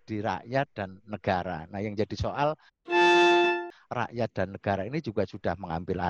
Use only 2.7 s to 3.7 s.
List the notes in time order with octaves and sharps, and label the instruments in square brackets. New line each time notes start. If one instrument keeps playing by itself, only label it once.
[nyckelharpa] F4 A5